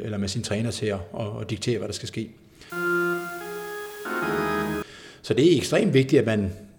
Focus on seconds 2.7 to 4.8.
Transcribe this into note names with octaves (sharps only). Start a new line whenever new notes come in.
F3 F4
G#4
A3 C4 D#4 F4 F#4
D#2 E3 G#3 D#4 G#4 D#6